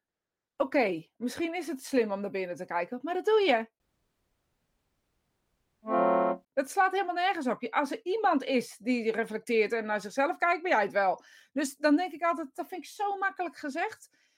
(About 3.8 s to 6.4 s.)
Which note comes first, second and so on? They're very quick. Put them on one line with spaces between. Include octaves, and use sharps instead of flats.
A3 C4 F4 F#3